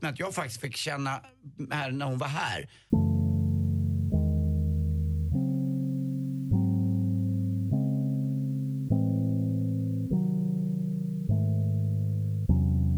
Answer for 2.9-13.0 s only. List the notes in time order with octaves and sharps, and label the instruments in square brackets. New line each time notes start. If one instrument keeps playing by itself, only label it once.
[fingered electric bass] F#2 C#3 E3 A3
E2 D#3 G#3
C#3 F#3 C4
G#2 F#3 C4
C#3 G#3 C4
A2 E3 G#3 C4
C3 D#3 F#3
G#2 D#3 A3
E2 C3 F#3 C#4